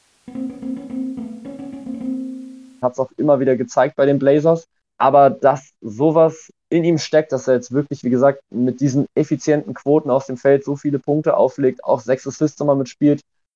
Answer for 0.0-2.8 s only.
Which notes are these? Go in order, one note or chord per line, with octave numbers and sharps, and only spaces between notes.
B3
A#3 C4
B3 C#4
A#3 C4
B3 C#4
A#3 C4
A3 B3
B3 C#4
B3 C#4
B3 C#4
A#3 C4
C#4
A#3 C4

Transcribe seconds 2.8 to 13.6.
Hat es auch immer wieder gezeigt bei den Blazers. Aber dass sowas in ihm steckt, dass er jetzt wirklich, wie gesagt, mit diesen effizienten Quoten aus dem Feld so viele Punkte auflegt, auch sechs Assists immer mitspielt,